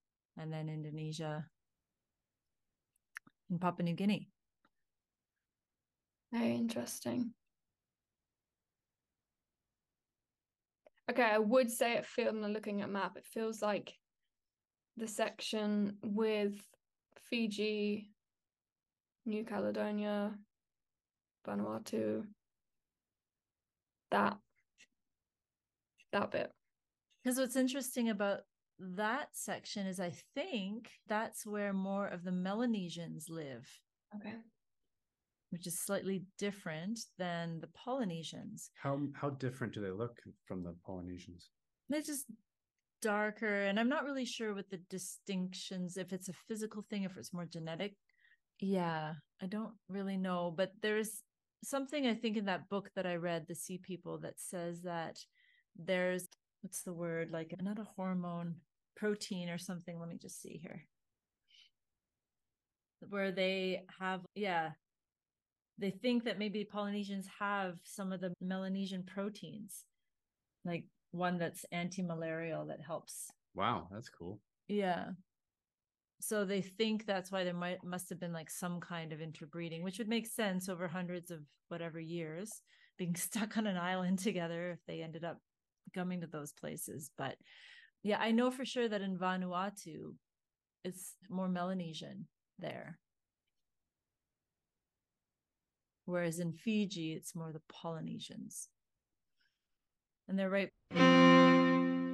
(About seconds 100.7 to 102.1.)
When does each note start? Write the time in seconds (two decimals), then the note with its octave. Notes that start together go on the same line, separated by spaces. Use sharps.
100.92 F3 C4